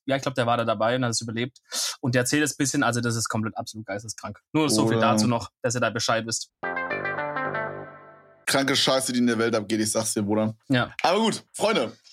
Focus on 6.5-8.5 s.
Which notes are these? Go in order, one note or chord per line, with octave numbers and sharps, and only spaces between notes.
F2 G4
C5
G1 D5
G4
D3 D4
C4
G1
A3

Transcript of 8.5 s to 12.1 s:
Kranke Scheiße, die in der Welt abgeht, ich sag's dir, Bruder. Ja. Aber gut, Freunde.